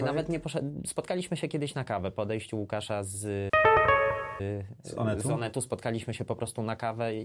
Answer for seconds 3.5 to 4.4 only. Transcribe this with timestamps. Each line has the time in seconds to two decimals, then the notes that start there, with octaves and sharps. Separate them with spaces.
3.53 D#5
3.65 A4
3.77 D#5
3.88 C#5